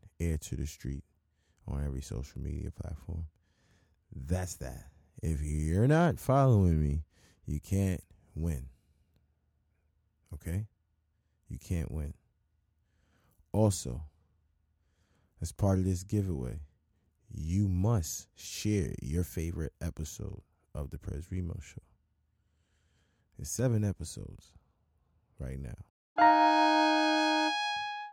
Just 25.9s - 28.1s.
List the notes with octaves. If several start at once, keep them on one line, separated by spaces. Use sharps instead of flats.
D#4 F5 G#5 A#5 F#6